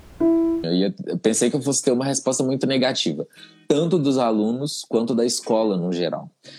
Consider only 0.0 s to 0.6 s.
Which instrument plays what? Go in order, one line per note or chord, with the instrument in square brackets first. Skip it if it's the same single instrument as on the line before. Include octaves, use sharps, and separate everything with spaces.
[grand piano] E4